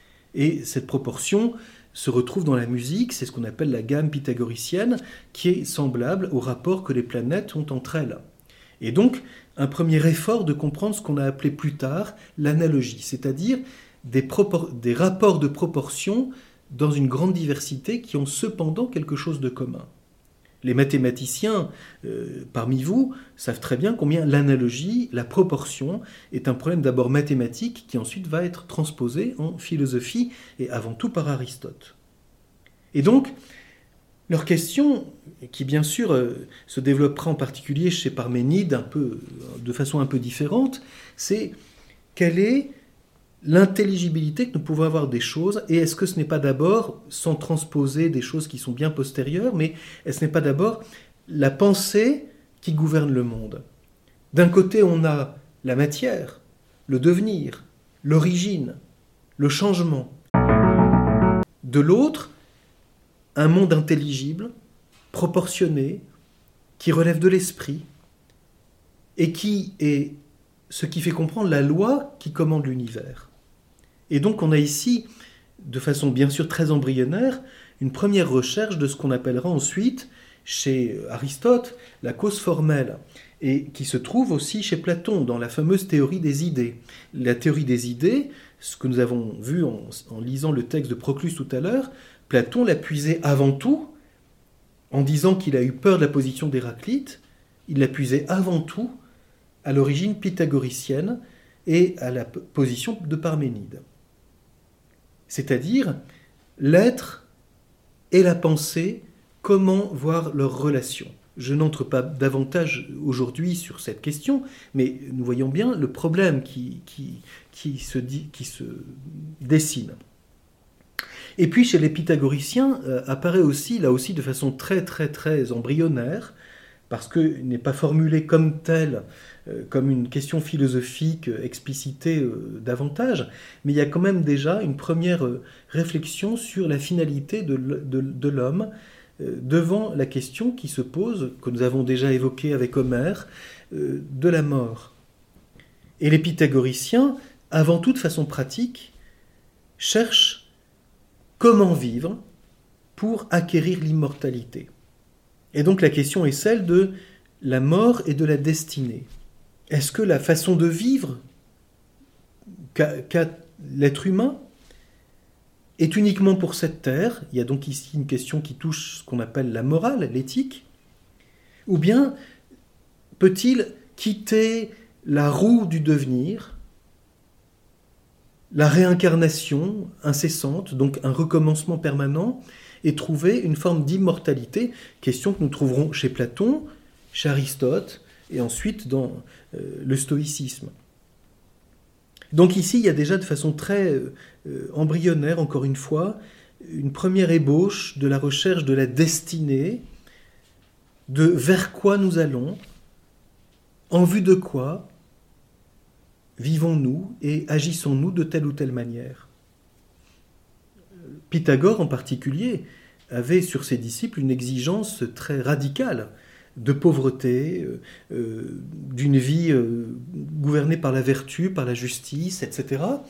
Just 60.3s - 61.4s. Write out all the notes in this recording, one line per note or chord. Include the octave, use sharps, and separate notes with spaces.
B1
A2
F#3
B1
B1
A2
F#3